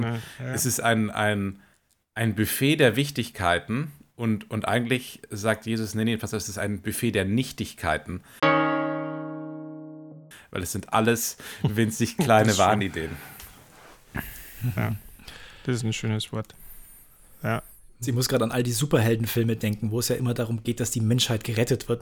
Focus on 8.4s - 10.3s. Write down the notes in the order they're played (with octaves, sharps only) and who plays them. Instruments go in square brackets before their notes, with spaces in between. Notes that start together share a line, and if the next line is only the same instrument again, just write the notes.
[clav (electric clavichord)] D#3 C#4 C#5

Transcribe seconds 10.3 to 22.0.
weil es sind alles winzig kleine Wahnideen. Ja, das ist ein schönes Wort. Ja. Sie muss gerade an all die Superheldenfilme denken, wo es ja immer darum geht, dass die Menschheit gerettet wird.